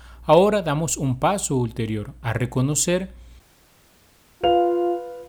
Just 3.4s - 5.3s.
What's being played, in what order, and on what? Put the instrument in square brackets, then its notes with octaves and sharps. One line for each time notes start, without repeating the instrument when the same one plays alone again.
[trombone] F4 [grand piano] B4 F5 F7